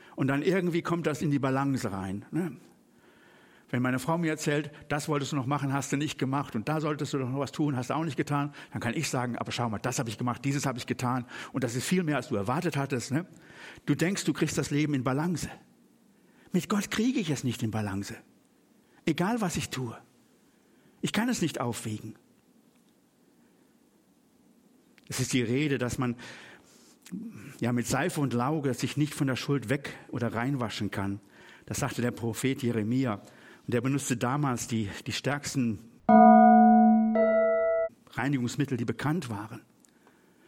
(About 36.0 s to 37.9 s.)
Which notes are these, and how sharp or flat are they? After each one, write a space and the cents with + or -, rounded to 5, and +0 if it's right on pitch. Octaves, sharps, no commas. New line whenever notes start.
A3 +10 F#5 -30
A#4 +10 E5 +0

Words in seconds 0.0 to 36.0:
Und dann irgendwie kommt das in die Balance rein. Ne? Wenn meine Frau mir erzählt, das wolltest du noch machen, hast du nicht gemacht und da solltest du doch noch was tun, hast du auch nicht getan, dann kann ich sagen, aber schau mal, das habe ich gemacht, dieses habe ich getan und das ist viel mehr, als du erwartet hattest. Ne? Du denkst, du kriegst das Leben in Balance. Mit Gott kriege ich es nicht in Balance. Egal was ich tue. Ich kann es nicht aufwägen. Es ist die Rede, dass man ja mit Seife und Lauge sich nicht von der Schuld weg oder reinwaschen kann. Das sagte der Prophet Jeremia. Und er benutzte damals die, die stärksten